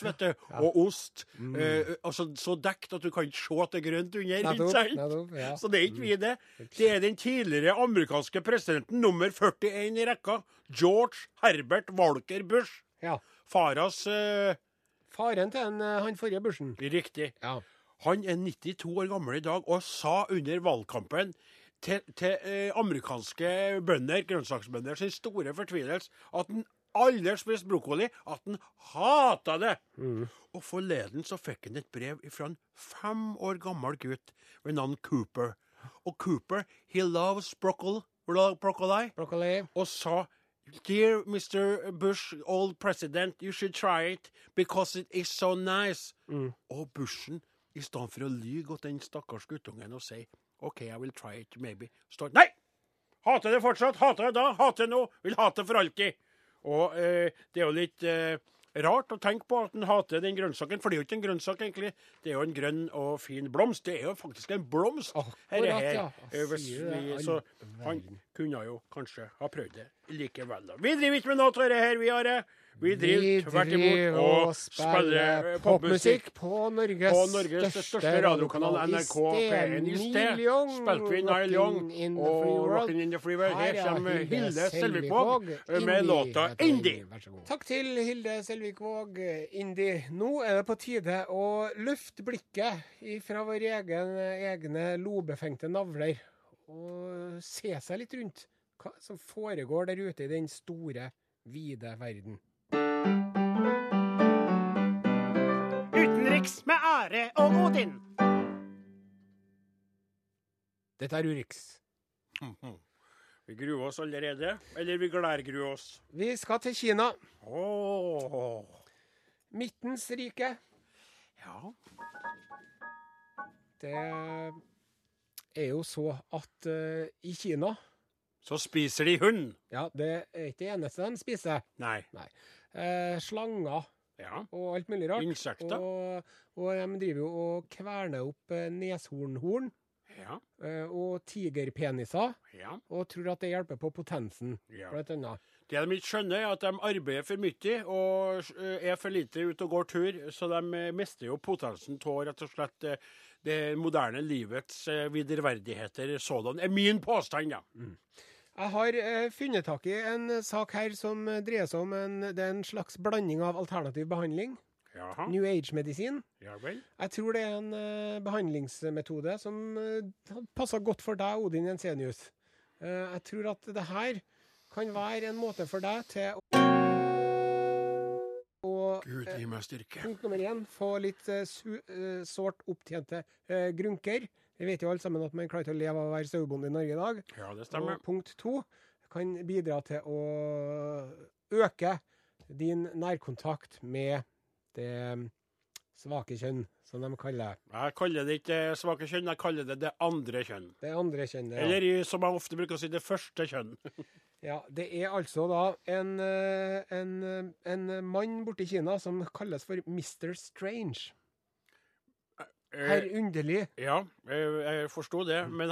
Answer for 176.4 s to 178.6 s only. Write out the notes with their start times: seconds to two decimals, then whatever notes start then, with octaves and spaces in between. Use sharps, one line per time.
176.53 C3 F#3 A#3 C4 F#4 C#5 G5
177.14 B4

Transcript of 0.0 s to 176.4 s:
vet du. Og ost. Eh, altså så dekt at du kan ikke se at det er grønt under. Nettopp, nettopp, ja. Så det er ikke vi, det. Det er den tidligere amerikanske presidenten nummer 41 i rekka. George Herbert Walker Bush. Ja. Faras uh, Faren til en, eh, han forrige Bushen. Riktig. Ja. Han er 92 år gammel i dag og sa under valgkampen til, til eh, amerikanske bønder, grønnsaksbønder sin store fortvilelse at han aldri spiste brokkoli, at han hata det. Og forleden så fikk han et brev fra en fem år gammel gutt ved navn Cooper. Og Cooper, he loves broccoli, broccoli Broccoli. og sa Dear Mr. Bush, old president, you should try it because it is so nice. Og Bushen, i stedet for å lyge til den stakkars guttungen og si OK, I will try it, maybe, står Nei! Hater det fortsatt. Hater det da. Hater det nå. Vil hate for alltid. Og eh, det er jo litt eh, rart å tenke på at han hater den grønnsaken, for det er jo ikke en grønnsak, egentlig. Det er jo en grønn og fin blomst. Det er jo faktisk en blomst. Herre her. ja. Eh, Hvis vi, så han kunne jo kanskje ha prøvd det likevel, da. Vi driver ikke med noe av dette her, vi, Are. Vi driver tvert imot og spiller eh, popmusikk på Norges, på Norges største radiokanal, NRK P1 i sted. Spilte vi Nile Young og Rockin' in the Free World. Her kommer Hilde Selvigvåg med låta Indie. Takk til Hilde Selvigvåg, Indie. Nå er det på tide å løfte blikket fra våre egen, egne lobefengte navler og se seg litt rundt hva som foregår der ute i den store, vide verden. Utenriks med Are og Odin. Dette er Urix. Vi gruer oss allerede. Eller vi glærgruer oss. Vi skal til Kina. Oh. Midtens rike. Ja. Det er jo så at uh, i Kina Så spiser de hund. Ja, det er ikke det eneste de spiser. Nei. Eh, slanger Ja. og alt mulig rart. Insekter. Og, og de driver jo og kverner opp eh, neshornhorn Ja. eh, og tigerpeniser, Ja. og tror at det hjelper på potensen, Ja. blant annet. Det de ikke skjønner, er at de arbeider for mye og er for lite ute og går tur. Så de mister jo potensen av rett og slett det moderne livets viderverdigheter sådan. er min påstand, ja. Jeg har eh, funnet tak i en eh, sak her som eh, dreier seg om en, det er en slags blanding av alternativ behandling, Jaha. New Age-medisin. Ja vel. Jeg tror det er en eh, behandlingsmetode som eh, passer godt for deg, Odin Jensenius. Eh, jeg tror at det her kan være en måte for deg til